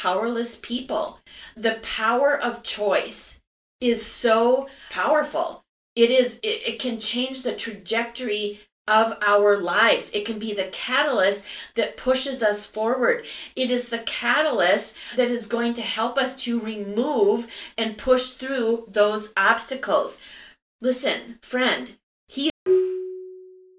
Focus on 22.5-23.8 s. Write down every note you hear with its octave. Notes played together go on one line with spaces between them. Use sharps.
F#4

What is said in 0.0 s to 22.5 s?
powerless people. The power of choice is so powerful. It is it, it can change the trajectory of our lives. It can be the catalyst that pushes us forward. It is the catalyst that is going to help us to remove and push through those obstacles. Listen, friend, he